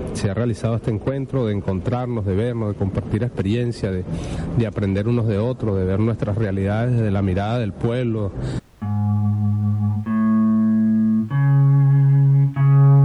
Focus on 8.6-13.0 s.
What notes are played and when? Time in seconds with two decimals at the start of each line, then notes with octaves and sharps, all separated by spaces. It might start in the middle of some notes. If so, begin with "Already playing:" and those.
8.82 G#2
10.06 A2
11.31 C#3
12.56 C#3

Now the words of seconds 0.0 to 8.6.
se ha realizado este encuentro, de encontrarnos, de vernos, de compartir experiencia, de, de aprender unos de otros, de ver nuestras realidades desde la mirada del pueblo.